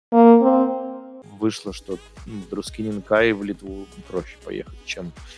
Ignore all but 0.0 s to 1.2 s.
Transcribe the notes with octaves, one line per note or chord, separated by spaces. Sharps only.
A#3
C4